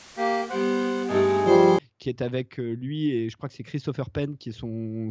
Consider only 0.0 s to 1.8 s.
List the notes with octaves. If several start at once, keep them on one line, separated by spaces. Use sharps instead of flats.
A#3 G4
G3 B3 C5 F#5
G2 G#3 A3 D#4 G#4
F3 G3 C5